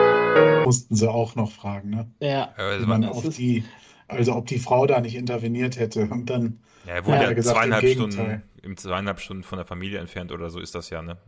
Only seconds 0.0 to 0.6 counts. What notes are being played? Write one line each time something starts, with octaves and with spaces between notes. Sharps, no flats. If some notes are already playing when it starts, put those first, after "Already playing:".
Already playing: A#1 G#4 B4
A#1
D#3 A#4 C#5